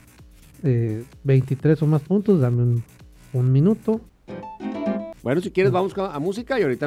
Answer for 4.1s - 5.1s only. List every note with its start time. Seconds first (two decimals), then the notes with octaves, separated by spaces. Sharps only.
4.28 E2 B2 F3 G3 D#4 D#5
4.43 A5
4.60 A3 C4 D#4 F#4
4.74 D4 E4 F#4 A#4 C#5 E5
4.86 G3 G#3 A#3 C4 F4 G4
4.99 E4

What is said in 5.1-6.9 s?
Bueno, si quieres vamos a música y ahorita